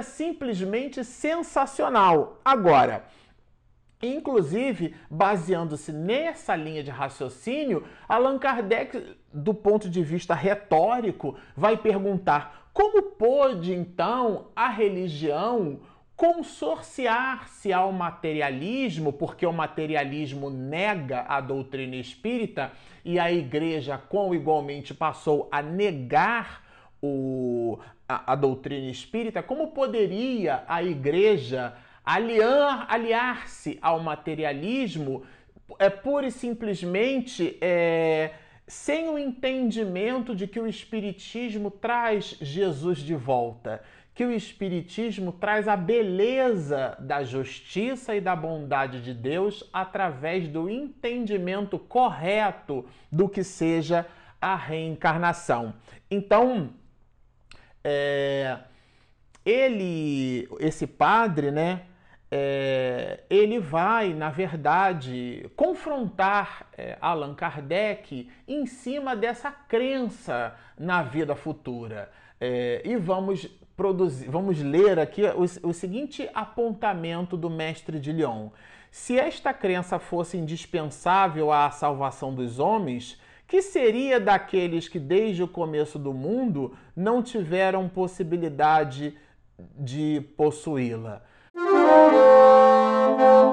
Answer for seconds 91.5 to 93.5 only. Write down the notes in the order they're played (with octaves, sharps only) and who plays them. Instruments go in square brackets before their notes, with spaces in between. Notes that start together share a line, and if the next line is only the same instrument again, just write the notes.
[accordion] F4
G4
D4 F4
C4 D#4
D4
A3 C4
A3 C4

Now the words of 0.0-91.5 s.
simplesmente sensacional. Agora, Inclusive, baseando-se nessa linha de raciocínio, Allan Kardec, do ponto de vista retórico, vai perguntar como pôde então a religião consorciar-se ao materialismo, porque o materialismo nega a doutrina espírita e a igreja, com igualmente, passou a negar o, a, a doutrina espírita, como poderia a igreja aliar, aliar-se ao materialismo é pura e simplesmente é, sem o entendimento de que o Espiritismo traz Jesus de volta, que o Espiritismo traz a beleza da justiça e da bondade de Deus através do entendimento correto do que seja a reencarnação. Então, é, ele, esse padre, né? É, ele vai, na verdade, confrontar é, Allan Kardec em cima dessa crença na vida futura. É, e vamos produzir, vamos ler aqui o, o seguinte apontamento do mestre de Lyon. Se esta crença fosse indispensável à salvação dos homens, que seria daqueles que desde o começo do mundo não tiveram possibilidade de possuí-la?